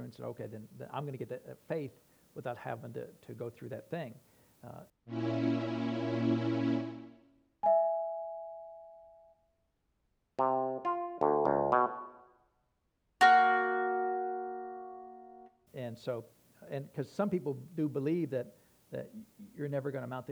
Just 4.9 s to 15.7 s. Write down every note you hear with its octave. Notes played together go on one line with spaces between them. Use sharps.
A#2 C#4 E4
E5 G#5
C3
F4
D2
C#2
B2
A#3 F#4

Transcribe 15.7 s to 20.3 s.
and so, and because some people do believe that, that you're never going to amount to